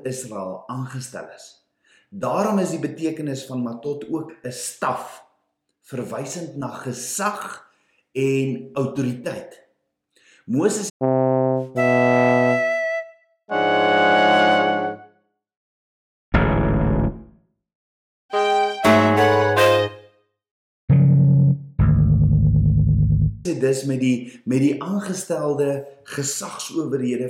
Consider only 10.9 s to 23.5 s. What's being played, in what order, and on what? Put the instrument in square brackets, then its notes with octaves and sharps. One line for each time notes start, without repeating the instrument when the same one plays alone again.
[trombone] C3
[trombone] B2 [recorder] E5
[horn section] G#2 F3 G#3 D4 C#5 F#5
[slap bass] D1 A1 G#2
[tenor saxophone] G#3 [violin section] G5
[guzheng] G#2 [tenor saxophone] F#3 [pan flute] A3 [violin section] E5
[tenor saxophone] A3 [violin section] B4 F#5 [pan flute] C#5
[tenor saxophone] F4 [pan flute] C5 [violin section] D#5
[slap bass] C#3 F3 F#3
G#1 D2